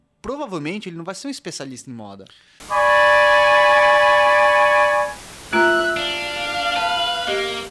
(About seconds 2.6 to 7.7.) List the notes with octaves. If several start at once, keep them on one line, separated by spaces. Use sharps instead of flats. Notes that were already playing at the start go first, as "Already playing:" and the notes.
D5 G#5 B5 C#6
A3 F4 E5 A#5 F#6
D4 F5
B4 A5
A#3 G4 D#5